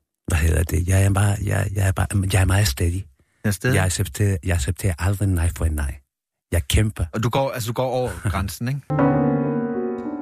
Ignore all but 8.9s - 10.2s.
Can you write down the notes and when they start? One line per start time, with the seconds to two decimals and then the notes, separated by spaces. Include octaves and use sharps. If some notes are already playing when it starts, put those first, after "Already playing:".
Already playing: D#2 D3 C4
8.99 B3 C#4
9.13 A#3
9.44 A#3
9.74 F#4
10.05 D4